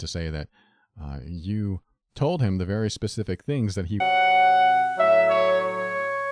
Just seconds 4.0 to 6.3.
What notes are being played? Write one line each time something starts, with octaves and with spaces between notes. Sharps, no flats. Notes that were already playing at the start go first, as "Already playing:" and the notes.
Already playing: C3 F#3 F#5
A2 F#3 E5
C#5
C#5